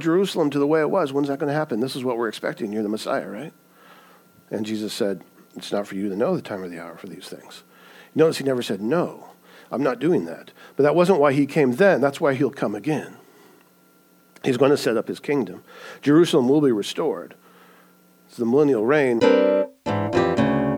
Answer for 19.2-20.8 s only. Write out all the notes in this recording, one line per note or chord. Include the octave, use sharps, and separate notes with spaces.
G3 C4 D4 A#4 B4
G#2 E3 D4
F2 E3 G4
D2 C#3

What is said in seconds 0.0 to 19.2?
Jerusalem to the way it was? When's that going to happen? This is what we're expecting. You're the Messiah, right? And Jesus said, It's not for you to know the time or the hour for these things. Notice he never said no. I'm not doing that. But that wasn't why he came then. That's why he'll come again. He's going to set up his kingdom. Jerusalem will be restored. It's the millennial reign.